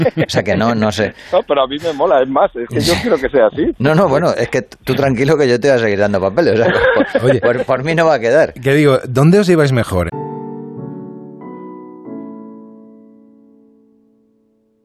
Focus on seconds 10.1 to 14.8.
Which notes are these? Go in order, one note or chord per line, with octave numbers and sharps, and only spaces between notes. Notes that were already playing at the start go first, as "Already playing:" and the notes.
D3 G3 A#3 A5
D3 F#3 A3 C#4
F#3 B3 D#4 B5
E3 A3 C#4 E4 B5